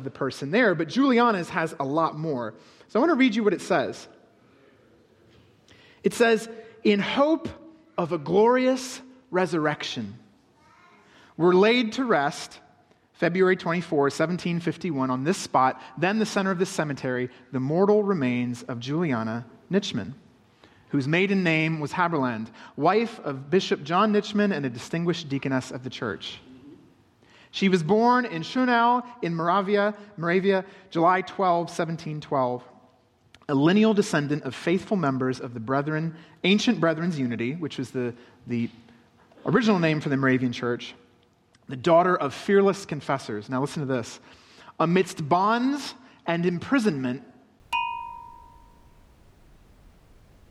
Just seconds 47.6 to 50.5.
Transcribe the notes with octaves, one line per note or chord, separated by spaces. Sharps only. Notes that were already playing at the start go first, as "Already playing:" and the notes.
A#5 B5 D#7